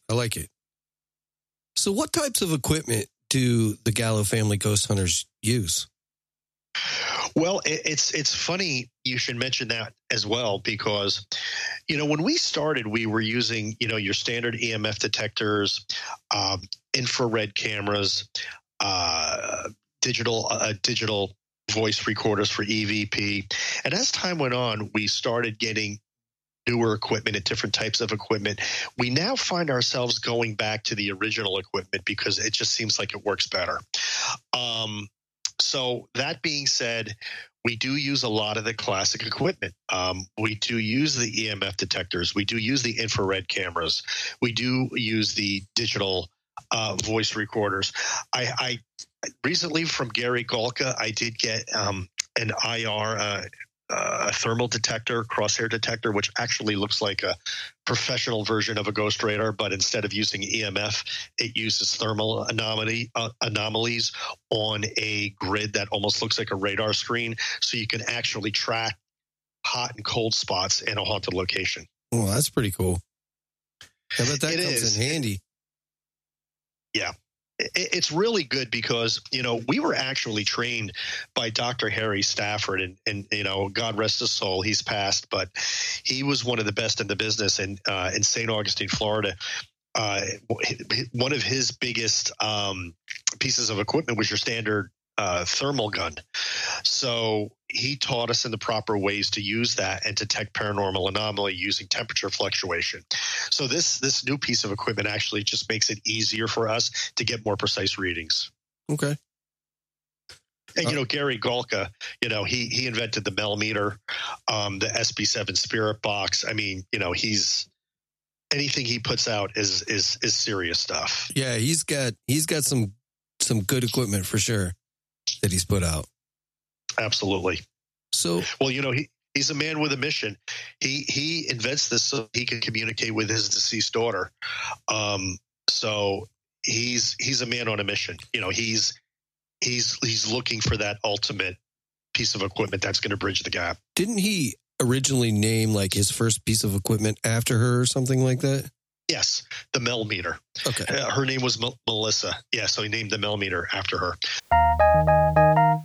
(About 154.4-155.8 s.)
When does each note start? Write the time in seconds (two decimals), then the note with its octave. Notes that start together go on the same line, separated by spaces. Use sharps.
154.51 D#2 F5 A#5
154.80 D#5 G#5
154.94 D#3
155.07 D#5 G#5
155.36 D#3 D#5 G#5
155.57 F5 A#5